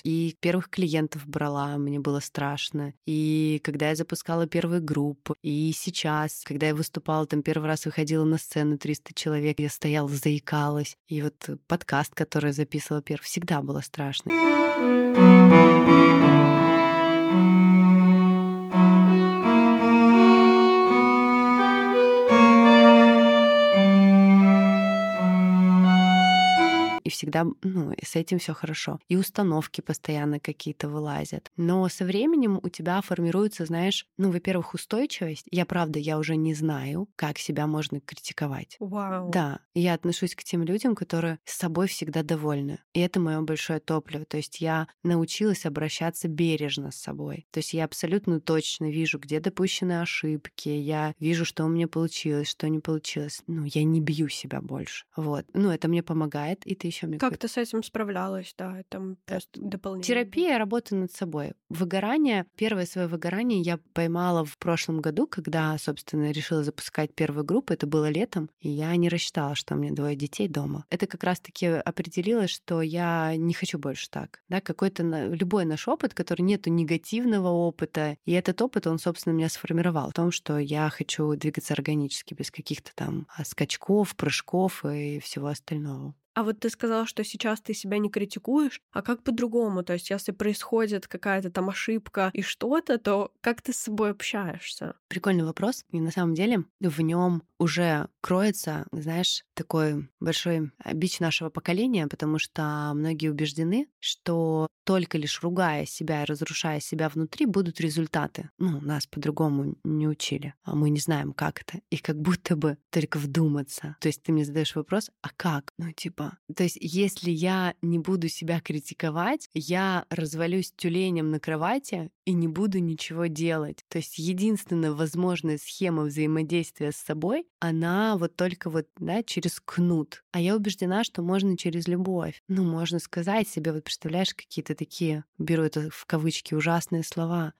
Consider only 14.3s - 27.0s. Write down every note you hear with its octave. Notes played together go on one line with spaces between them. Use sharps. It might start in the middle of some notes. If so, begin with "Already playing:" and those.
Already playing: E4
D4
B3
F#3 B3
E3 B3
E3 C#4
D3 E4
E3
F#3
F#4
F#3 E4
F#4
A#3 E4
A#3
F#4
B3
G4
B4
A#3 C#5
D5
D5
G3
E5
F#3
F#5
E4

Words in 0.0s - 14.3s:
И первых клиентов брала, мне было страшно. И когда я запускала первую группу, и сейчас, когда я выступала, там первый раз выходила на сцену 300 человек, я стояла, заикалась. И вот подкаст, который записывала первый, всегда было страшно.